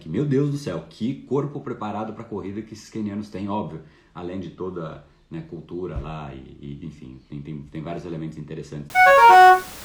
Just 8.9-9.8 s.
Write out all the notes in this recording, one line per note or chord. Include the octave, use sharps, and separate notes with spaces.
F#5
C#5
A#4
F#4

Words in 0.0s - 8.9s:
Que, meu Deus do céu, que corpo preparado para corrida que esses kenianos têm, óbvio, além de toda né, cultura lá e, e enfim, tem, tem, tem vários elementos interessantes